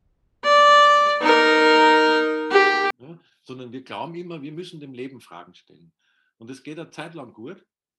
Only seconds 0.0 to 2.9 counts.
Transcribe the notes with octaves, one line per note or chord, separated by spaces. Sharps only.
D5
D#4 A#4
G4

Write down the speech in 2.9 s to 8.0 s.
ja, sondern wir glauben immer, wir müssen dem Leben Fragen stellen. Und es geht eine Zeit lang gut.